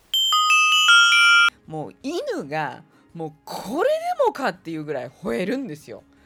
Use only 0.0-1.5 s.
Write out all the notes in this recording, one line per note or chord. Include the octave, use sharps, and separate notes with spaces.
G7
D#6
E7
F#7
F6
D7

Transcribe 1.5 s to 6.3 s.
もう犬がもうこれでもかっていうぐらい吠えるんですよ。